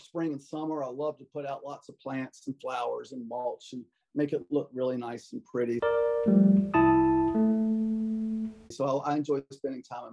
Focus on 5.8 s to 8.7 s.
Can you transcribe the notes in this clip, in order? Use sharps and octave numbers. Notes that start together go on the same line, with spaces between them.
A#4 D5
F3 G3 A3
C2 E4 A5 D#6
A3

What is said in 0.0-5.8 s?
spring and summer, I love to put out lots of plants and flowers and mulch and make it look really nice and pretty.